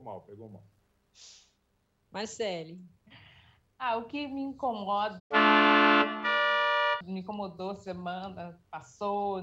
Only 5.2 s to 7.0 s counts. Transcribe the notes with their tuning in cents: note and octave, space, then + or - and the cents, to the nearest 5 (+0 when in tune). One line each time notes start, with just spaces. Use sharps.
A3 -30 D4 -20 F4 +0
A#4 +45 D5 +0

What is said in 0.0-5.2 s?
mal, pegou mal. Marcele. Ah, o que me incomoda,